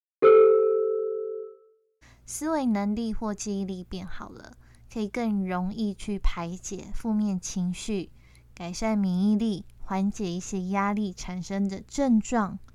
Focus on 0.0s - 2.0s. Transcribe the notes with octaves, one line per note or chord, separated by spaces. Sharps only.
G4 A4 C5 E6